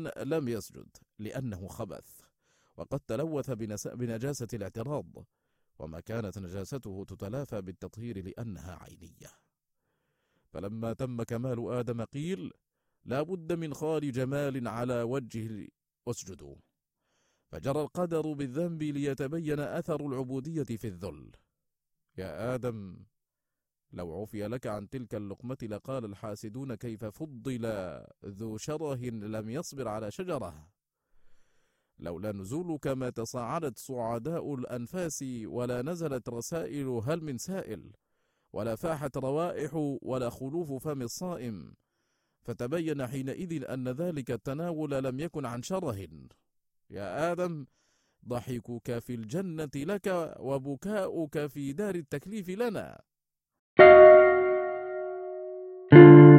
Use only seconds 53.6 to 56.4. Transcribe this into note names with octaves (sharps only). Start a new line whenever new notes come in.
F#4 D#5 F5
D3 F4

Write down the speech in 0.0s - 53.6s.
لم يسجد لأنه خبث وقد تلوث بنجاسة الاعتراض. وما كانت نجاسته تتلافى بالتطهير لأنها عينية. فلما تم كمال آدم قيل لا بد من خال جمال على وجه واسجدوا. فجرى القدر بالذنب ليتبين أثر العبودية في الذل. يا آدم لو عفي لك عن تلك اللقمة لقال الحاسدون كيف فضل ذو شره لم يصبر على شجرة. لولا نزولك ما تصاعدت صعداء الأنفاس ولا نزلت رسائل هل من سائل ولا فاحت روائح ولا خلوف فم الصائم. فتبين حينئذ أن ذلك التناول لم يكن عن شره. يا آدم ضحكك في الجنة لك وبكاؤك في دار التكليف لنا.